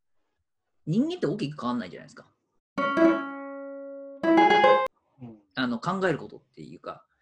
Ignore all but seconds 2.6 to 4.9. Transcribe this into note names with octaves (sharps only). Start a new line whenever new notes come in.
C#4
E4
C#4
E4
G#4
G#4
C5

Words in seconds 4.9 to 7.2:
うん。あの考えることっていうか、